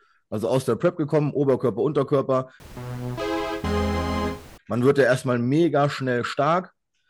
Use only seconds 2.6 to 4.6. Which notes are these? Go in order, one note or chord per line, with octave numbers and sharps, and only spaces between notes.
B2
E4 G#4 C5
E2 G#3 C4 G#4 C6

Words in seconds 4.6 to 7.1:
Man wird ja erstmal mega schnell stark